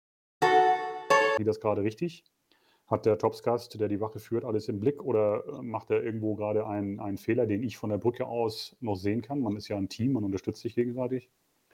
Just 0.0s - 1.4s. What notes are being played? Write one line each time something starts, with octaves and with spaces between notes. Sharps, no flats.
F#4 A4
A4 C#5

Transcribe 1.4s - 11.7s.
die das gerade richtig? Hat der Topsgast, der die Wache führt, alles im Blick oder äh, macht er irgendwo gerade einen, einen Fehler, den ich von der Brücke aus noch sehen kann? Man ist ja ein Team, man unterstützt sich gegenseitig.